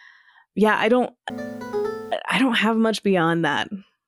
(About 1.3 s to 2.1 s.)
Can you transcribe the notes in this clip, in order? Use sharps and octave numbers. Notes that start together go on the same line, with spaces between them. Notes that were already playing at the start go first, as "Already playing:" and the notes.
Already playing: A2 F3 B3 D4
D5
B4
G#4
A4